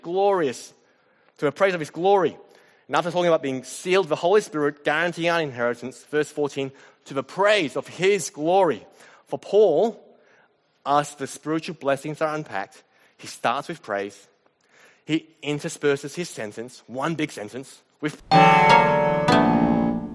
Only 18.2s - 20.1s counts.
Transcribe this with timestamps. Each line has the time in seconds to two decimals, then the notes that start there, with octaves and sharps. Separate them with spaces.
18.31 E2 D3 F#3 G5
18.69 A#3 C#5 A#5
19.28 A#1 A3 B3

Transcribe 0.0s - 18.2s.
glorious, to the praise of his glory. And after talking about being sealed the Holy Spirit, guaranteeing our inheritance, verse 14, to the praise of his glory. For Paul, as the spiritual blessings are unpacked, he starts with praise. He intersperses his sentence, one big sentence, with